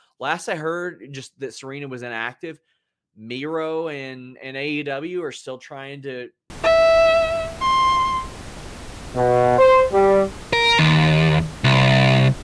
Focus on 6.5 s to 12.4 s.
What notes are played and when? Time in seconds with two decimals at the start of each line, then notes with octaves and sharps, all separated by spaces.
6.63 E5
7.61 C6
9.16 B2
9.59 C5
9.93 G3
10.53 A#4
10.79 D#2
11.64 C2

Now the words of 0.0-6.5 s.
Last I heard, just that Serena was inactive. Miro and and AEW are still trying to